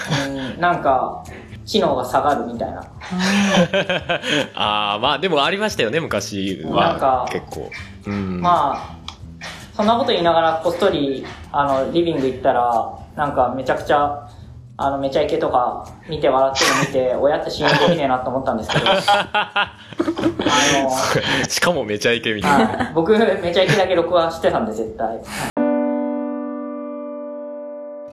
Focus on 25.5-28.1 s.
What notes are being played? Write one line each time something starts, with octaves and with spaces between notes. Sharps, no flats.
B3 D4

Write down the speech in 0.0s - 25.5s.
うん、なんか、知能が下がるみたいな。ああ、まあでもありましたよね、昔なんはか。結構。うん。まあ、そんなこと言いながらこっそり、あの、リビング行ったら、なんかめちゃくちゃ、あの、めちゃイケとか見て笑ってるの見て、親って信用できねえなと思ったんですけど、あしかもめちゃイケみの、たいな。はい、僕、めちゃイケだけ録画してたんで、絶対。